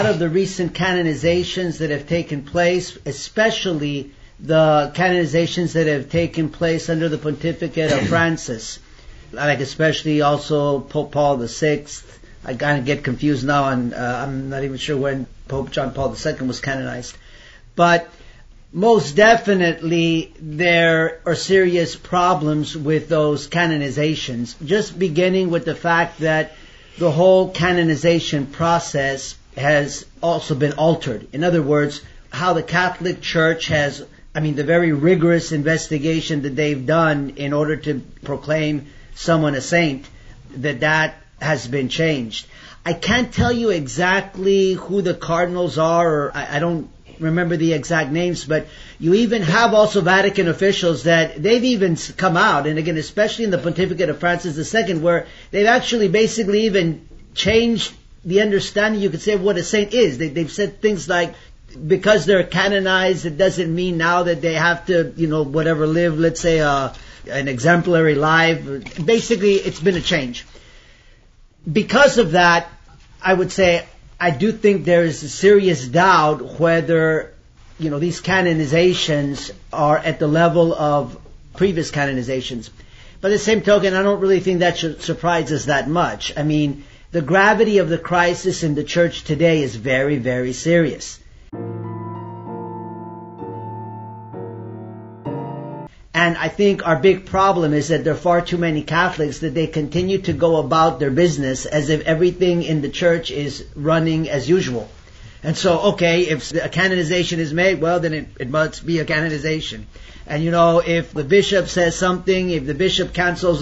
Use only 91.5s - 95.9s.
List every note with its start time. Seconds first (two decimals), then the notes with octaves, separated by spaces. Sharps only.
91.52 A2 F3 A#3
91.84 B5
92.15 A#5
92.46 A2 F3 A#3 A5
93.38 A2 F#3 A#3 A5
94.33 A2 F#3 A#3
95.25 C#3 E3 G3 A#3 A#5
95.49 A#5
95.71 A5